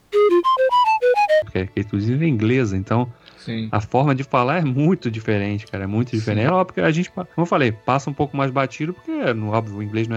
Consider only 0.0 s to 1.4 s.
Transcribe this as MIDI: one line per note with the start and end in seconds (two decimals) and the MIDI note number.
0.13 0.28 68
0.30 0.39 65
0.44 0.55 84
0.58 0.69 72
0.71 0.83 83
0.86 0.96 81
1.01 1.14 71
1.15 1.24 80
1.29 1.38 75